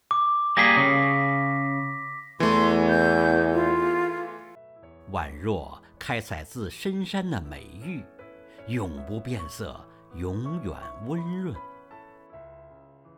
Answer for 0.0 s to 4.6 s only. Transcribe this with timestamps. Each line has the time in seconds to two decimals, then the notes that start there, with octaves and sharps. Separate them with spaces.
0.11 D6
0.57 G3 A#3 G#4 A#6 B6
0.77 C#3
2.40 E2 E3 A3 C6
2.89 G6
3.53 F4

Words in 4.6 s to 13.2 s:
宛若开采自深山的美玉，永不变色，永远温润。